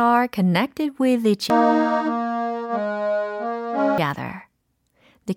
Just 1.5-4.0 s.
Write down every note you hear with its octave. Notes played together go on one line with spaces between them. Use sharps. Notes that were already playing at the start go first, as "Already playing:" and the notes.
Already playing: A#3 D#4
A#3
G#3
A#3
G#3 C#4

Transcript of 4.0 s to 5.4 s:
other. The